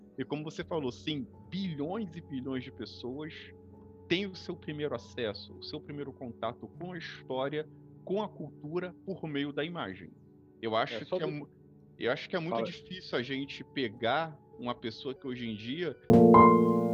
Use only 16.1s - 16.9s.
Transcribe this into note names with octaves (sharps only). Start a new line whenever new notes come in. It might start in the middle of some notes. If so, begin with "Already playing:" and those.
Already playing: A#2 F3 A3
C6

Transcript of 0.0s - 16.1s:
E como você falou, sim, bilhões e bilhões de pessoas tem o seu primeiro acesso, o seu primeiro contato com a história, com a cultura por meio da imagem. Eu acho é, que é, eu acho que é muito Fala. difícil a gente pegar uma pessoa que hoje em dia